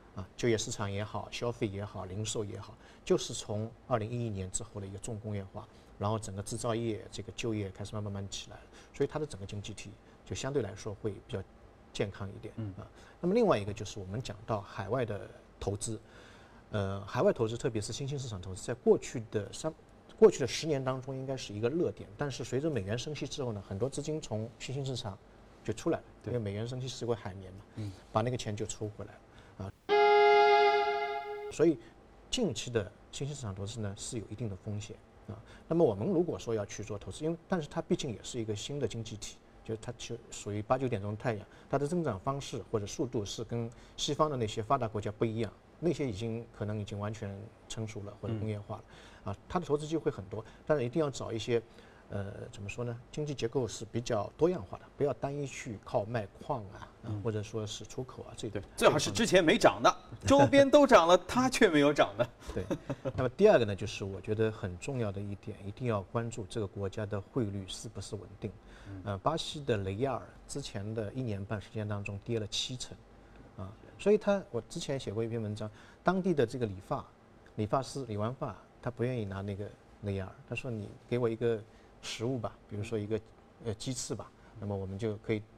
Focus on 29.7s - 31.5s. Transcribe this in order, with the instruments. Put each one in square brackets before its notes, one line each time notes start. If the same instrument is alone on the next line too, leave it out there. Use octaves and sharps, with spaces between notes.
[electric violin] G#4 F5